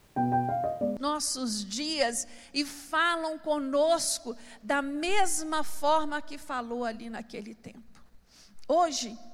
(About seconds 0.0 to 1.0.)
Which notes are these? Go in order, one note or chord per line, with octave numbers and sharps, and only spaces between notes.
B2 B3 G5
G5
F5
D#5
G#3 B3 D5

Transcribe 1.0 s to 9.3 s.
nossos dias e falam conosco da mesma forma que falou ali naquele tempo. Hoje,